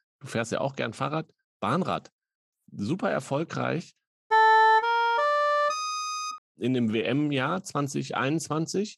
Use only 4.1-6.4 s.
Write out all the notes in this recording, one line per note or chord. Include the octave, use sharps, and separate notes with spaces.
A4
A#4
D5
D#6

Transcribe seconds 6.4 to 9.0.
in dem WM-Jahr 2021.